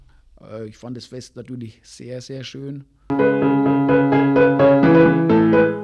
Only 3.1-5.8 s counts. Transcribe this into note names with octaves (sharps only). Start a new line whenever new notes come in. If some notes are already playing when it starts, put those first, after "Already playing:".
Already playing: C#3
G#3 B4
C#3
C#3
C#3 B4
C#3 G#4
C#3 B4
C#3 C#5
E3
B4
E3
A2 A4
G#3 B4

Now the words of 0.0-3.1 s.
Äh, Ich fand das Fest natürlich sehr, sehr schön.